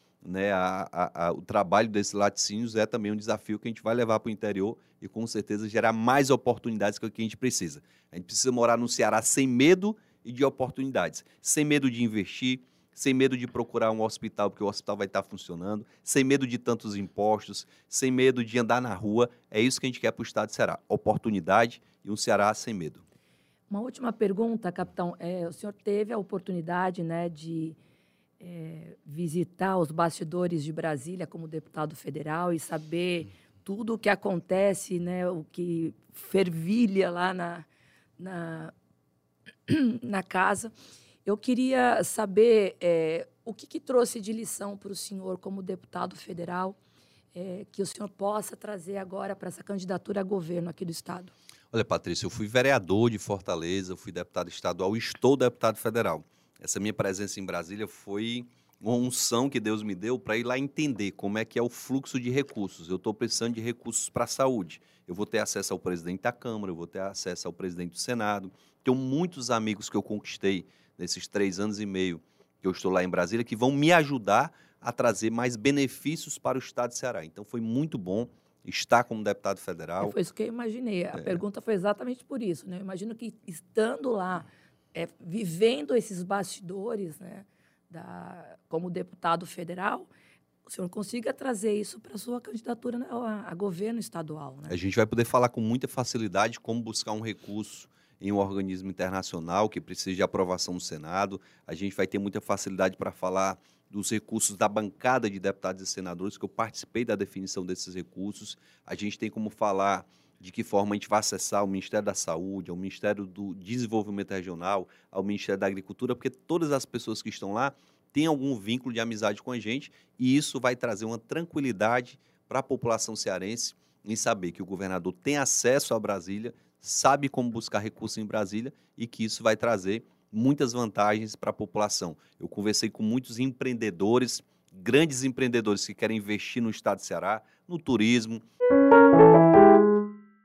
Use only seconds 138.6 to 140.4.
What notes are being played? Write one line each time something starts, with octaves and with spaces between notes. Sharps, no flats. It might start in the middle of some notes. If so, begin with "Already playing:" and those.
Already playing: B4
C#4
C#4 A#4
E3
A4
E4
G#3 G4